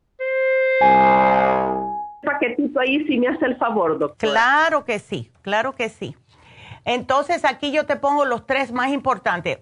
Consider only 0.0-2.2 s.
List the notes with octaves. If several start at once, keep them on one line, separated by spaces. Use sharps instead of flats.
C5
C2 G#5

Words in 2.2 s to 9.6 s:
paquetito ahí si me hace el favor, doctor. Claro que sí, claro que sí. Entonces aquí yo te pongo los tres más importantes,